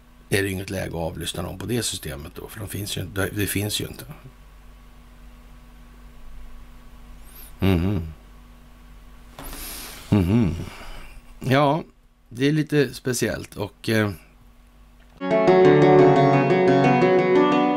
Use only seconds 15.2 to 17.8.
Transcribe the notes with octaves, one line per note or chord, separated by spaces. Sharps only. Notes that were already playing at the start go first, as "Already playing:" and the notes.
Already playing: F#3 C#4
A3
F#3
D3
F#3
C#3
C#3
B3
F#3
C#3
B3
F#3
F#3
D4
B3